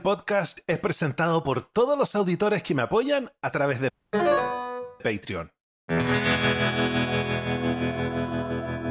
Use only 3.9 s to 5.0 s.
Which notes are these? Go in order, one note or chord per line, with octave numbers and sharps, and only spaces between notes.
G#3
F4
D4
C#5
B3